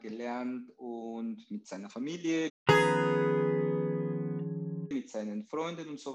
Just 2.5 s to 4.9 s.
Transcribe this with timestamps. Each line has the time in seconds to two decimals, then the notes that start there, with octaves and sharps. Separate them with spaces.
2.69 D#3 F3 B3 C#4 G#4 B4 A#5